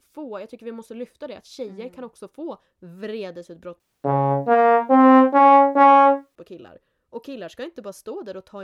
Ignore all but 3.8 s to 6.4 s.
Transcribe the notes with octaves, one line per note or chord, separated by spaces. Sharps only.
C#3
A#3
C4
C#4
C#4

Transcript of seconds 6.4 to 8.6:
på killar. Och killar ska inte bara stå där och ta